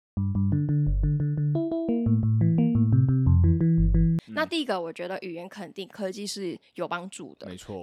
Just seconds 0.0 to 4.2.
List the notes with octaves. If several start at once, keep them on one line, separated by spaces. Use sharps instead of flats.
G2
G2
D3
D3
G1
D3
D3
D3
E4
E4
A#3
A2
A2
E3
A#3
A2
C3
C3
F2
E3
E3
G1
E3